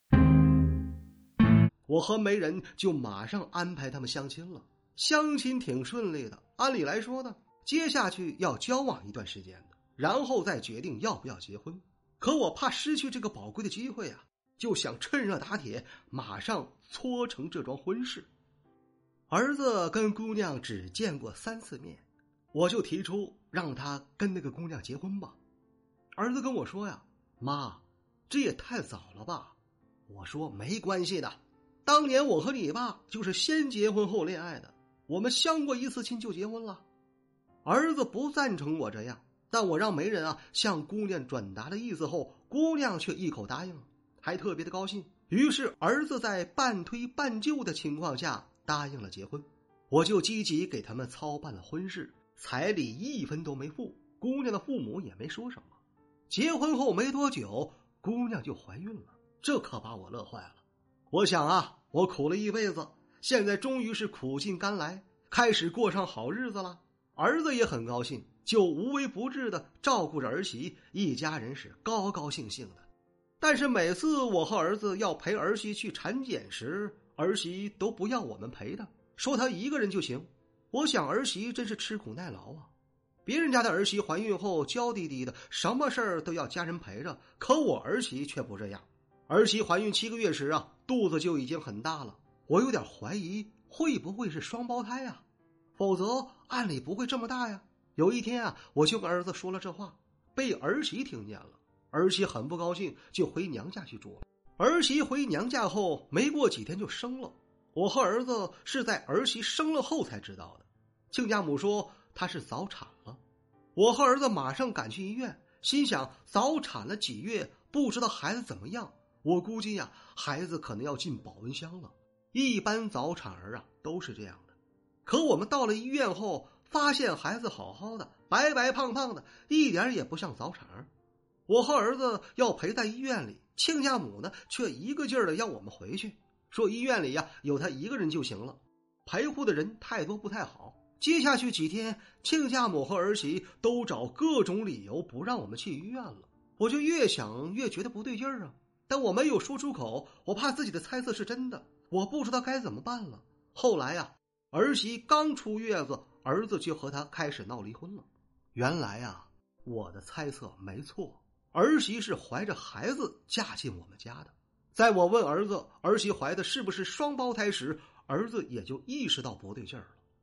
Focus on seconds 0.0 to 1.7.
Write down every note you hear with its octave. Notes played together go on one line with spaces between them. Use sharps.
D#2 D#3 G#3 C4
A2 E3 A3